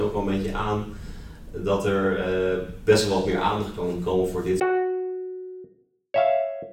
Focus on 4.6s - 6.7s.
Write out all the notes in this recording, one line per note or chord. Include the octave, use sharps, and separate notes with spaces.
F#4
C#5 E5 F5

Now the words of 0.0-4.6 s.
ook wel een beetje aan dat er uh, best wel wat meer aandacht kan komen voor dit